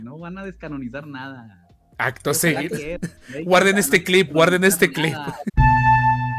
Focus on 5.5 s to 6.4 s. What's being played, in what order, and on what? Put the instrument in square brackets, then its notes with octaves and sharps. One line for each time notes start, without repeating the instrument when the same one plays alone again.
[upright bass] B2 [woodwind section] A5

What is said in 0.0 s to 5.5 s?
No van a descanonizar nada. Acto seguido. ya Guarden este no clip, guarden este clip.